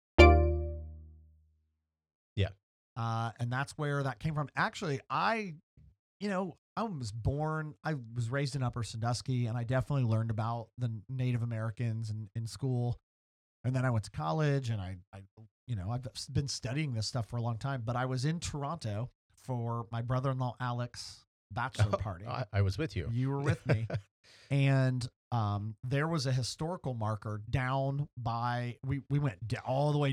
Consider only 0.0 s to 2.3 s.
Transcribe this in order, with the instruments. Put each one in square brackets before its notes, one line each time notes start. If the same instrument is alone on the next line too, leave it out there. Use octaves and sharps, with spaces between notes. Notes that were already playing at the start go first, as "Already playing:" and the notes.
[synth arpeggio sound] D#2 F4 D5 D7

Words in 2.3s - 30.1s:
Yeah. Uh, and that's where that came from. Actually, I, you know, I was born, I was raised in Upper Sandusky, and I definitely learned about the Native Americans in, in school. And then I went to college, and I, I, you know, I've been studying this stuff for a long time. But I was in Toronto for my brother-in-law Alex bachelor party. I, I was with you. You were with me. and um, there was a historical marker down by we we went all the way